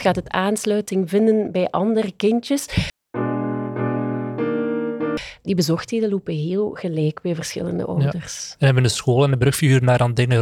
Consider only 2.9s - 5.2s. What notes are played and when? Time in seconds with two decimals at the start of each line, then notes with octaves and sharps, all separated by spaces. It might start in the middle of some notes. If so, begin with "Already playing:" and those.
3.14 B2 G#3 D4
3.76 B2 G#3 D4
4.38 D#3 A#3 D4
5.00 D#3 A#3 D4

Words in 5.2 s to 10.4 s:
Die bezorgdheden lopen heel gelijk bij verschillende ouders. En hebben de school en de brugfiguur daar aan dingen